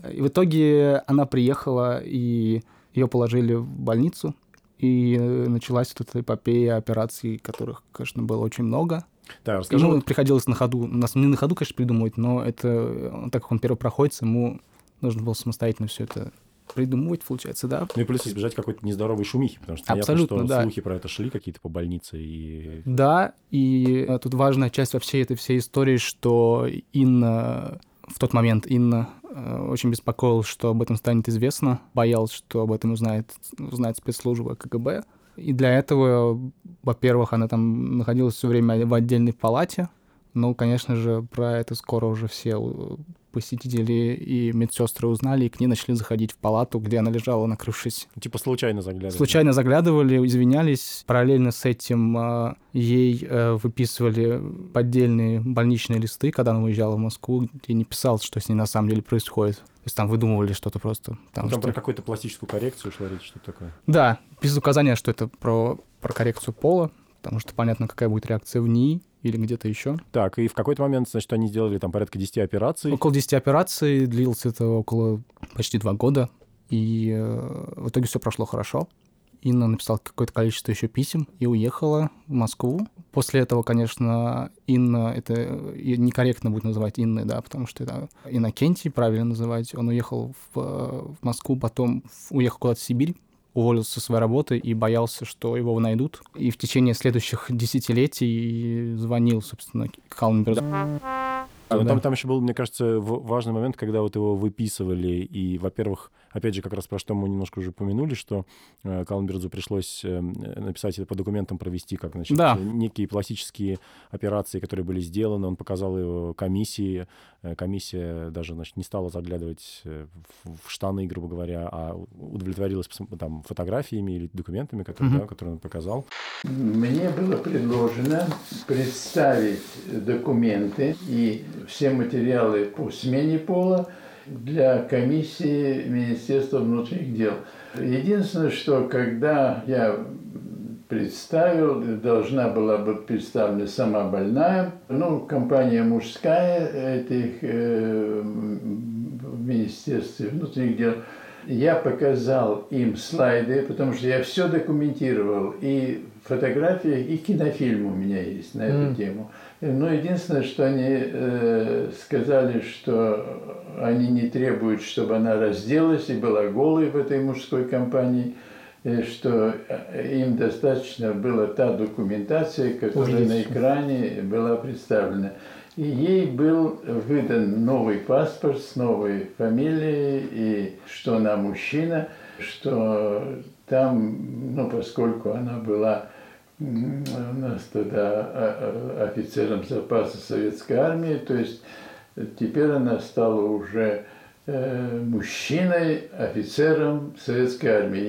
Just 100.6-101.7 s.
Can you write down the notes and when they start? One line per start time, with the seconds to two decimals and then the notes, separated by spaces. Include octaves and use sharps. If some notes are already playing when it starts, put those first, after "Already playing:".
Already playing: D3
100.72 G3
101.04 C4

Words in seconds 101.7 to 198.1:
Да, но да. там, там еще был, мне кажется, важный момент, когда вот его выписывали, и, во-первых, опять же, как раз про что мы немножко уже упомянули, что э, Калнберзу пришлось э, написать это по документам, провести, как, значит, Да. некие пластические операции, которые были сделаны, он показал его комиссии, Э, комиссия даже, значит, не стала заглядывать в, в штаны, грубо говоря, а удовлетворилась там фотографиями или документами, которые, Мгм. да, которые он показал. Мне было предложено представить документы и все материалы по смене пола для комиссии Министерства внутренних дел. Единственное, что когда я представил, должна была быть представлена сама больная, ну, компания мужская этих э, в Министерстве внутренних дел, я показал им слайды, потому что я все документировал, и фотографии, и кинофильм у меня есть на эту тему. Но единственное, что они э, сказали, что они не требуют, чтобы она разделась и была голой в этой мужской компании, и что э, им достаточно была та документация, которая на экране была представлена. И ей был выдан новый паспорт с новой фамилией, и что она мужчина, что там, ну, поскольку она была у нас тогда а, а, офицером запаса советской армии, то есть теперь она стала уже э, мужчиной, офицером советской армии.